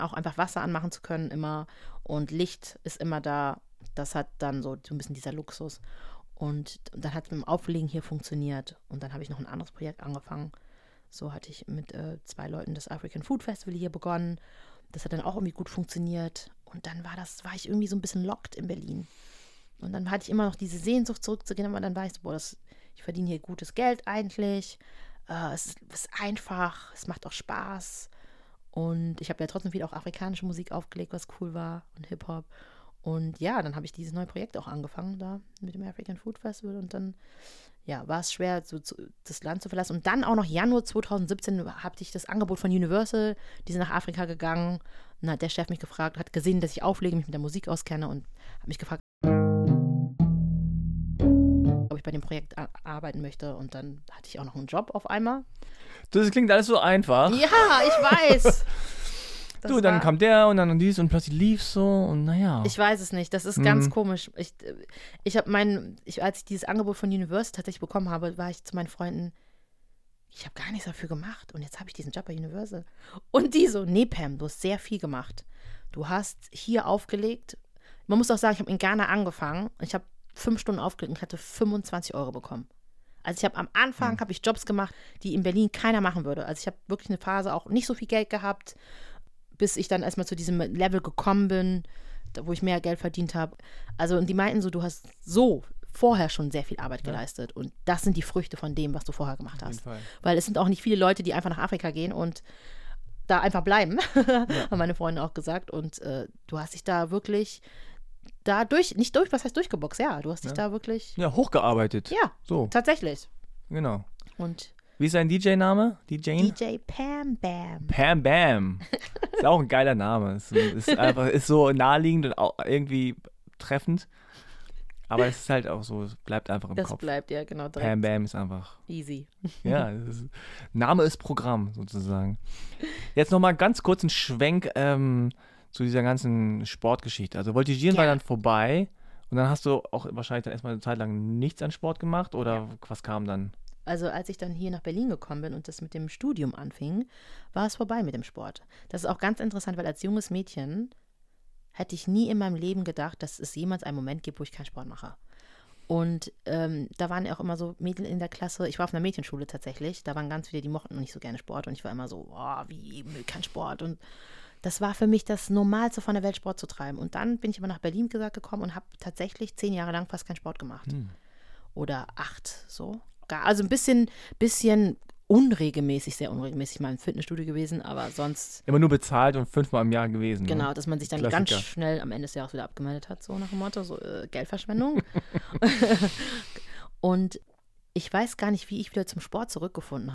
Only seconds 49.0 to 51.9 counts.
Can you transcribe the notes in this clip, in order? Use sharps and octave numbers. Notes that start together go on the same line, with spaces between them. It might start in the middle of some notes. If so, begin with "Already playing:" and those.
G#2 D#3
C3 D#3 B3 C4
D#1 E3
E1 A#2 C#4
A2 D3